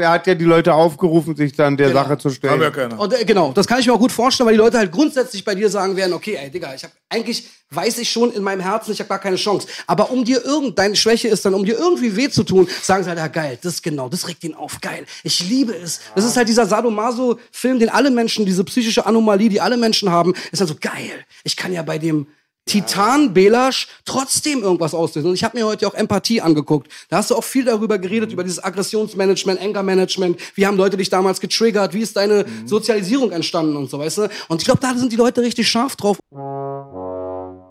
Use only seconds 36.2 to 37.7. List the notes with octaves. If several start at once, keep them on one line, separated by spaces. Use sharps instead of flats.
C#3
F#2